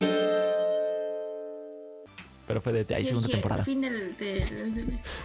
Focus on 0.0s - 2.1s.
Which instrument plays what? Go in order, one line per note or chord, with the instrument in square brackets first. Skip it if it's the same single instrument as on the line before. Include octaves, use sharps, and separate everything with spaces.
[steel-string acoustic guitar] D4 A4 C5 D#5 G5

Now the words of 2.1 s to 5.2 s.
Pero fue de Yo segunda dije, temporada. Fin del, del-